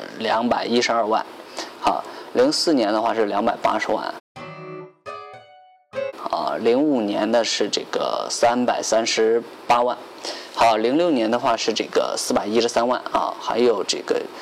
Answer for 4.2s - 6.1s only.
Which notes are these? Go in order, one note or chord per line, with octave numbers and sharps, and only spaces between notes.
D#3 E3 F#3 D4
G#4 D5 F5 F#5
F#5
G#3 E4 C5 C#5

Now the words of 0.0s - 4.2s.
两百一十二万，好，零四年的话是两百八十万